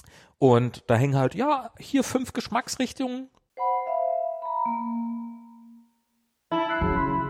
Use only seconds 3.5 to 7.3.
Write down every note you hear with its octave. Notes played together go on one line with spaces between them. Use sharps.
C5 F#5 B5
E5 F5
A#5 B5
A#3
E4 A5
E6 F#6 C7
C#3 F#3
B5 C6